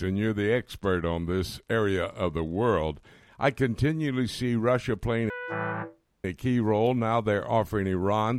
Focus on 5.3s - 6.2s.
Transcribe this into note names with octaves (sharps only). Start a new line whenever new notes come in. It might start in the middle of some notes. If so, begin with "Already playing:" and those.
Already playing: B4
A2 E3 G3